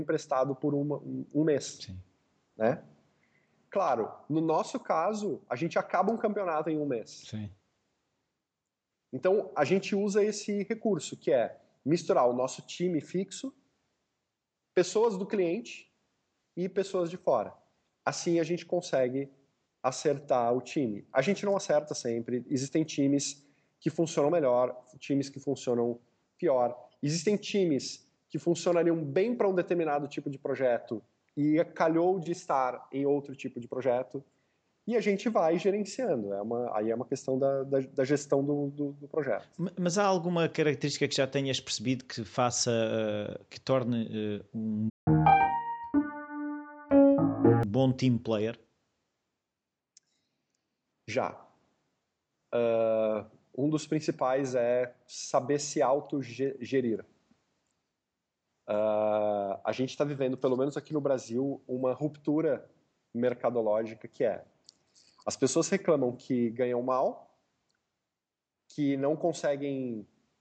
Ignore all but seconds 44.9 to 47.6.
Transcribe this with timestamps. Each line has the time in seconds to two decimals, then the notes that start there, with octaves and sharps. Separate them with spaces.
45.07 D#2
45.26 G5
45.40 A#5
45.94 D4
46.91 C#4
47.18 A1
47.44 A#2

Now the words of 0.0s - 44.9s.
emprestado por uma, um mês. Sim. Né? Claro, no nosso caso, a gente acaba um campeonato em um mês. Sim. Então, a gente usa esse recurso, que é misturar o nosso time fixo, pessoas do cliente e pessoas de fora. Assim a gente consegue acertar o time. A gente não acerta sempre, existem times que funcionam melhor, times que funcionam pior. Existem times que funcionariam bem para um determinado tipo de projeto e calhou de estar em outro tipo de projeto. E a gente vai gerenciando. É uma, aí é uma questão da, da, da gestão do, do, do, projeto. Mas há alguma característica que já tenhas percebido que faça, uh, que torne uh, um